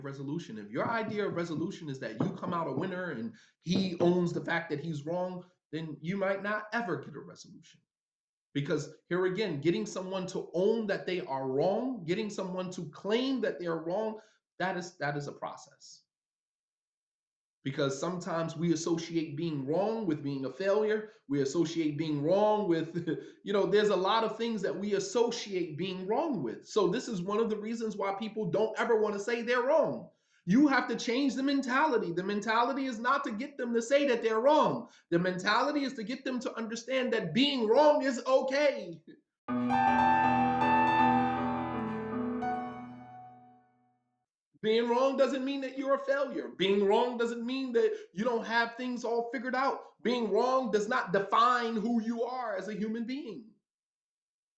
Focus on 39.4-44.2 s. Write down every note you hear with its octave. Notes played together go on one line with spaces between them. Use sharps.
B2
G5
A5
E2 G5
A5
B2 G5
E2 A5
A5
B2 G5
E2
A3
B2
F#5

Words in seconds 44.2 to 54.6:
Being wrong doesn't mean that you're a failure. Being wrong doesn't mean that you don't have things all figured out. Being wrong does not define who you are as a human being.